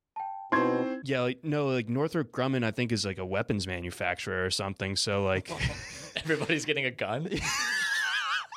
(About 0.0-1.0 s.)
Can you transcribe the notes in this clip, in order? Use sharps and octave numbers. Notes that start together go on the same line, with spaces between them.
G5 A5
B2 C4 D#4 E4 C5 C6 C#6 G#6